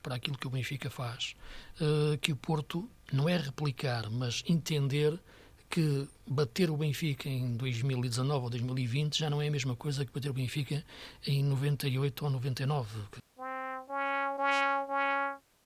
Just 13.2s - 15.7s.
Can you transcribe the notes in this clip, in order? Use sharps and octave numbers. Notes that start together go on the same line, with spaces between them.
C4
C#4
C#4
C#4